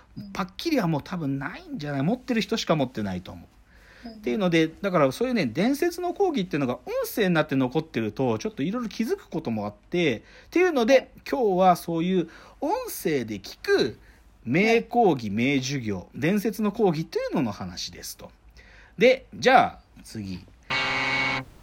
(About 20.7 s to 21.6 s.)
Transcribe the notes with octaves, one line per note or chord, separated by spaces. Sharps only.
C3 C#4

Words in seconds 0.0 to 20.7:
パッキリはもう多分ないんじゃない持ってる人しか持ってないと思う。っていうのでだからそういうね伝説の講義っていうのが音声になって残ってるとちょっといろいろ気づくこともあってっていうので今日はそういう音声で聞く名講義名授業伝説の講義っていうのの話ですと。でじゃあ次。